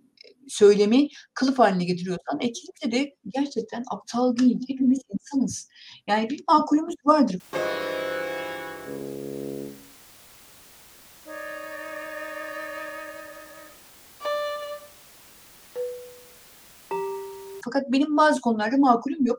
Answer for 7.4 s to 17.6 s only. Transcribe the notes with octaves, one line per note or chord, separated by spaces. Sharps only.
G2 E3 F3 G#3 F#4 C5 D#5
C#2
D#4 C#5 D5
D5
B4
G4 A#5